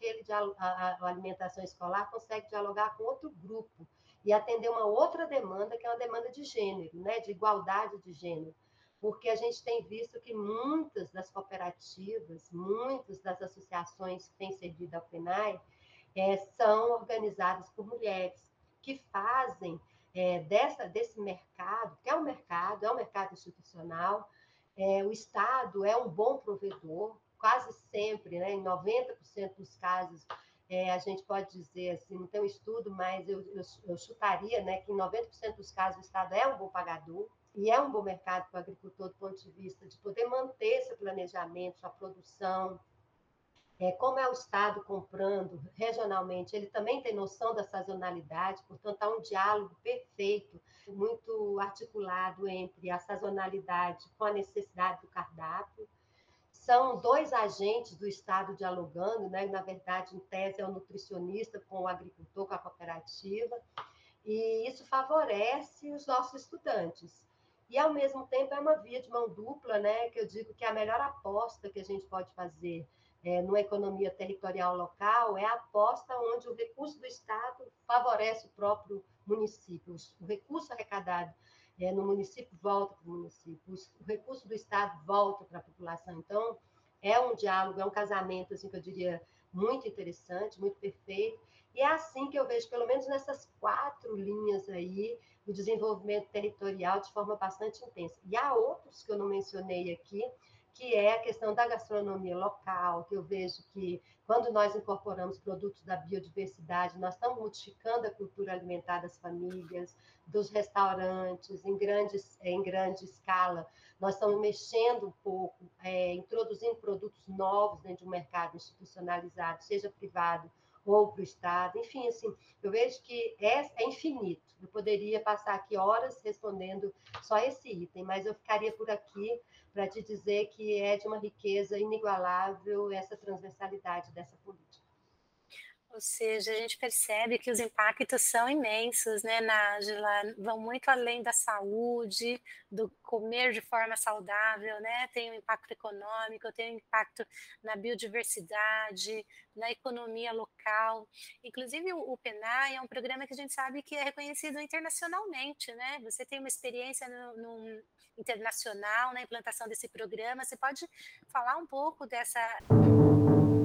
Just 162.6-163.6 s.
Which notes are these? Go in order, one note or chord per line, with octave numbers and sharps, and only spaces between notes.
E2 A2 D#3 A3
G2
E2 D#3 A3
E2 D#3 A3